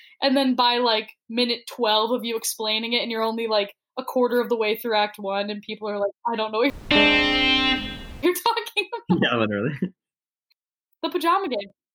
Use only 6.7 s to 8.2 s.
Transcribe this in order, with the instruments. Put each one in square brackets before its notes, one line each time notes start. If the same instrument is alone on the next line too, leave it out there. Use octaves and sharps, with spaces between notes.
[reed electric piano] G#3 D4 [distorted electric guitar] C4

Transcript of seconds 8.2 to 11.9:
you're talking about. Yeah, literally. The pajama game.